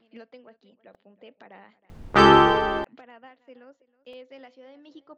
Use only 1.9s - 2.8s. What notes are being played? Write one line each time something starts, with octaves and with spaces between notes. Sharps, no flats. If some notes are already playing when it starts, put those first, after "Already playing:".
C#2 G#3 G4 A4 G6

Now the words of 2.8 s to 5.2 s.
para dárselos. Es de la Ciudad de México,